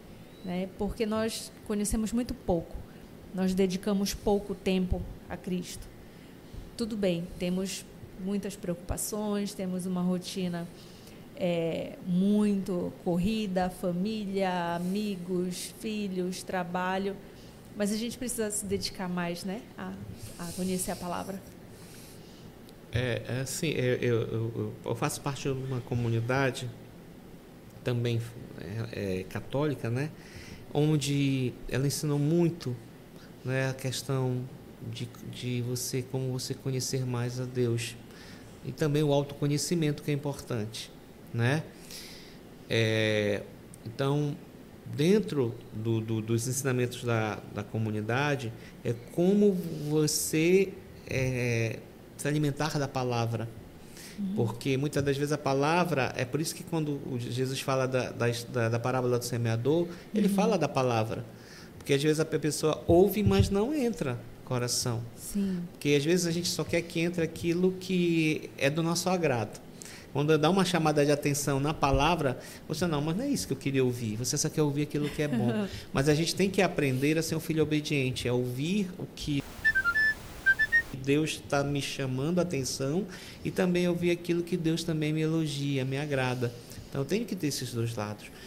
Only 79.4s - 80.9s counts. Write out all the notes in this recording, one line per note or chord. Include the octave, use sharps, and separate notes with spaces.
A6
G6
F6
A6
G6
A6
A#6